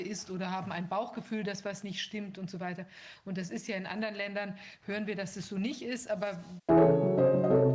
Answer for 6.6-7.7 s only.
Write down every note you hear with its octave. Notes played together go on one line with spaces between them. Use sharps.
E3 E4 G#4
A4 C#5
C#3
F#3
C#3 C5 D#5
F#3
D#5
C3 A4 C#5